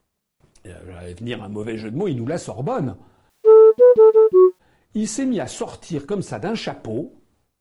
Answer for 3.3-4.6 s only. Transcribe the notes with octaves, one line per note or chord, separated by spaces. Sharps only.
A4
B4
A4
A4
F#4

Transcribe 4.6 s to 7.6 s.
Il s'est mis à sortir comme ça d'un chapeau